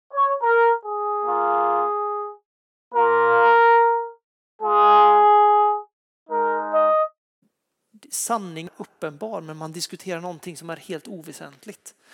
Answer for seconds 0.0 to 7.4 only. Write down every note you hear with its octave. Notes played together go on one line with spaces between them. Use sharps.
C#5
A#4
G#4
A#3 F4
A#3 F4 A#4
G#3 F4 G#4
G#3 D#4 A#4
D#5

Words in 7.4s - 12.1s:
sanning är uppenbar men man diskuterar någonting som är helt oväsentligt.